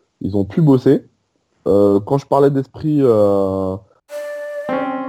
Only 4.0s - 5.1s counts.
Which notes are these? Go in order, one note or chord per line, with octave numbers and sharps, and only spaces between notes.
D5
C4 C#4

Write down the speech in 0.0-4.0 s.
ils ont pu bosser. quand je parlais d'esprit euh,